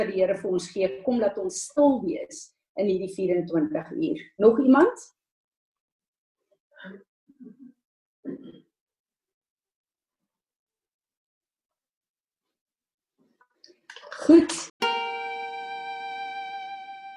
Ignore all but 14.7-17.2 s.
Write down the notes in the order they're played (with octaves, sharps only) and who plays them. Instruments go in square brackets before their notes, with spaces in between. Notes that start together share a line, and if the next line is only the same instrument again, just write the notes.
[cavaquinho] A#4 [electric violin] G5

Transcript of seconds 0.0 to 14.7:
wat die Here vir ons gee. Kom laat ons stil wees in hierdie 24 uur. Nog iemand? Goed,